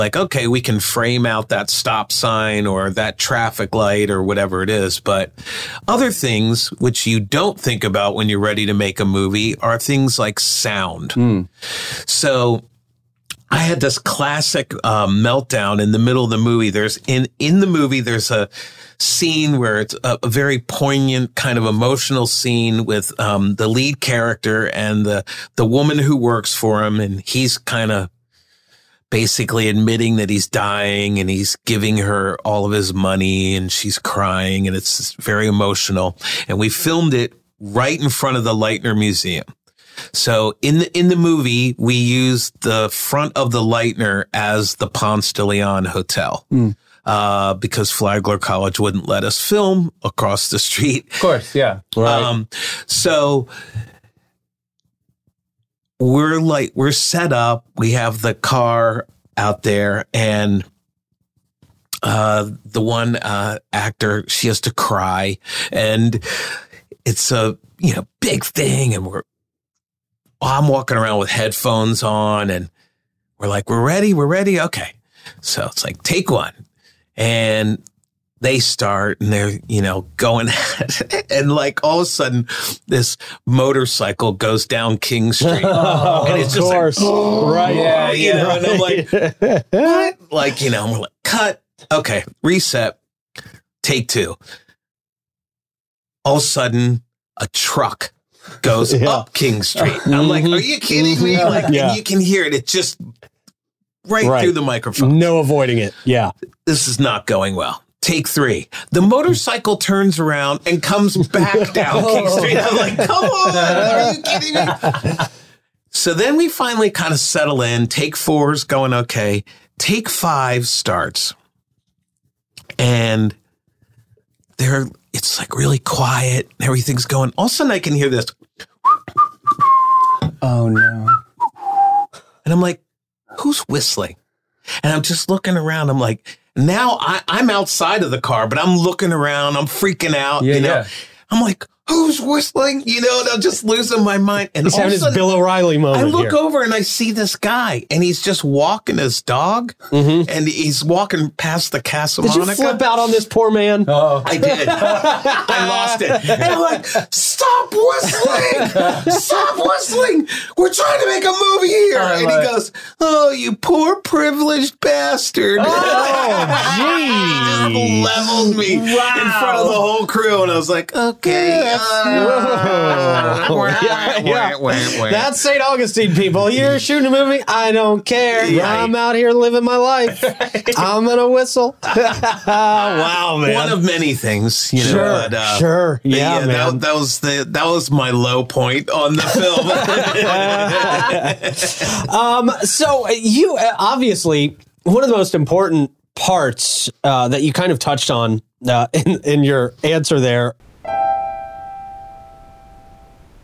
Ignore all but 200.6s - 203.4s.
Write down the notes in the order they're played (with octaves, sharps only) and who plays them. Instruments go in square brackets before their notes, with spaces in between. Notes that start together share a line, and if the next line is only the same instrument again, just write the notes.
[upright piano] E5 G5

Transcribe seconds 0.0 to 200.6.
like, okay, we can frame out that stop sign or that traffic light or whatever it is. But other things which you don't think about when you're ready to make a movie are things like sound. Hmm. So I had this classic um, meltdown in the middle of the movie. There's in in the movie there's a scene where it's a, a very poignant kind of emotional scene with um, the lead character and the the woman who works for him, and he's kind of basically admitting that he's dying and he's giving her all of his money and she's crying and it's very emotional. And we filmed it right in front of the Lightner Museum. So in the in the movie, we used the front of the Lightner as the Ponce de Leon Hotel. Uh, because Flagler College wouldn't let us film across the street. Of course, yeah. Um, so we're like, we're set up. We have the car out there and, uh, the one, uh, actor, she has to cry and it's a, you know, big thing. And we're, Oh, I'm walking around with headphones on and we're like, we're ready. We're ready. Okay. So it's like, take one. And they start and they're, you know, going and like all of a sudden this motorcycle goes down King Street. Oh, and it's just like, right? yeah, you know, and I'm like, what? Like, you know, we're like, cut. Okay, reset. Take two. All of a sudden, a truck goes Yeah. up King Street. And I'm like, are you kidding me? Like, Yeah. and you can hear it. It just right, Right. through the microphone no avoiding it. Yeah. this is not going well. Take three. The motorcycle turns around and comes back down King oh. Street. I'm like, come on, are you kidding me? So then we finally kind of settle in. Take four is going okay. Take five starts. And there, it's like really quiet. Everything's going. All of a sudden I can hear this. Oh no. And I'm like, who's whistling? And I'm just looking around. I'm like, now I, I'm outside of the car, but I'm looking around. I'm freaking out. Yeah, you know, yeah. I'm like, who's whistling? You know, and I'm just losing my mind. And He's all of having a his sudden, Bill O'Reilly moment I look here. over and I see this guy, and he's just walking his dog, Mhm. and he's walking past the Casa Did you Monica. flip out on this poor man? Oh. I did. I lost it. And I'm like, stop whistling! Stop whistling! We're trying to make a movie here. I and he it. goes, Oh, you poor privileged bastard. Oh, geez. Leveled me in front of the whole crew. And I was like, Okay. Uh, Yeah, yeah. That's St. Augustine, people. You're shooting a movie. I don't care. Yeah. I'm out here living my life. I'm gonna whistle. wow, man. one of many things, you know. sure, but, uh, sure. but Yeah, man. that, that was the that was my low point on the film. um, so uh, you uh, obviously one of the most important parts uh, that you kind of touched on uh, in, in your answer there